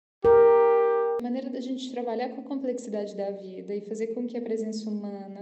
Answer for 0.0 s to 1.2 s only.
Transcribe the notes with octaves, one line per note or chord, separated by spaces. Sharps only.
G4 A#4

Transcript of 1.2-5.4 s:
maneira da gente trabalhar com a complexidade da vida e fazer com que a presença humana